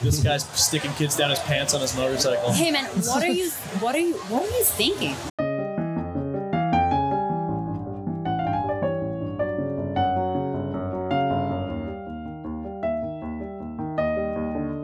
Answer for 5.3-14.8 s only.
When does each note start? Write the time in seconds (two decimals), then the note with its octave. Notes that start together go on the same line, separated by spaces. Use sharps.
5.39 C#3 D#5
5.58 G3
5.78 E3
5.96 F2
6.15 C#3
6.34 G3
6.53 E3 F5
6.72 F2 G5
6.91 C#3 G#5
7.11 G3 G#5
7.30 E3
7.48 A1
7.67 G2
7.86 G3
8.07 E3
8.25 A1 F#5
8.39 F5
8.45 G2 G5
8.53 G#5
8.64 G3
8.69 D5
8.82 E3 C#5
9.01 A1
9.21 G2
9.39 F#3 D5
9.58 C#3
9.77 G1
9.96 F#2 F#5
10.16 F#3
10.35 C#3
10.53 G1
10.74 F#2
10.93 F#3
11.11 C#3 F5
11.30 G1
11.50 F#2
11.69 D#2
11.87 G3
12.06 D#2
12.25 D#3
12.44 D#2
12.65 G3
12.82 D#2 E5
13.02 D#3
13.22 D#2
13.40 G3
13.60 D#2
13.79 D#3
13.98 D#2 D#5
14.16 G3
14.36 D#2
14.55 D3